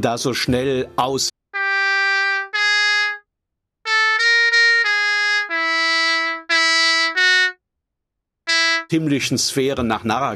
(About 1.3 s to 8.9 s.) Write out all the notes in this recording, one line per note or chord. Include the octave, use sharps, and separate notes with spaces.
G4
G#4
A4
A#4
A#4
G#4
E4
E4
F#4
E4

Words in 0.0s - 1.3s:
da so schnell aus